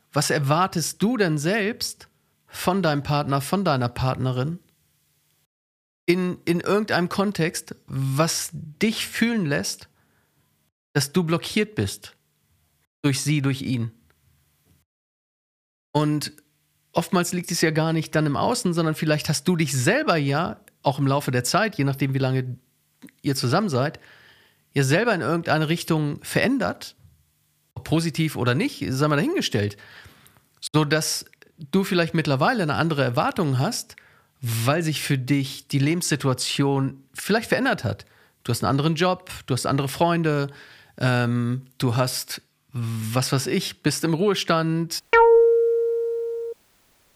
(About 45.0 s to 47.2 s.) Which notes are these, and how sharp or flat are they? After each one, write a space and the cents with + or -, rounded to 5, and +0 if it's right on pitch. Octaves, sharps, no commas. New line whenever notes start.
A#4 -10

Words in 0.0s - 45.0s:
Was erwartest du denn selbst von deinem Partner, von deiner Partnerin? In, in irgendeinem Kontext, was dich fühlen lässt, dass du blockiert bist. Durch sie, durch ihn. Und oftmals liegt es ja gar nicht dann im Außen, sondern vielleicht hast du dich selber ja, auch im Laufe der Zeit, je nachdem, wie lange ihr zusammen seid, ja selber in irgendeine Richtung verändert, ob positiv oder nicht, sei mal dahingestellt, so dass du vielleicht mittlerweile eine andere Erwartung hast, weil sich für dich die Lebenssituation vielleicht verändert hat. Du hast einen anderen Job, du hast andere Freunde, ähm, du hast was weiß ich, bist im Ruhestand,